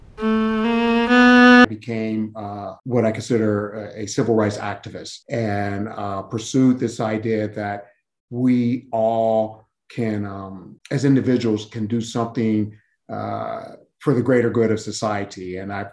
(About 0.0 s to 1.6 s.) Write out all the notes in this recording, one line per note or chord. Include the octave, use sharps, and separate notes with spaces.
A3
A#3
B3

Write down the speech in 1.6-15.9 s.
became uh, what I consider a, a, civil rights activist and uh, pursued this idea that we all can, um, as individuals, can do something uh, for the greater good of society. And I've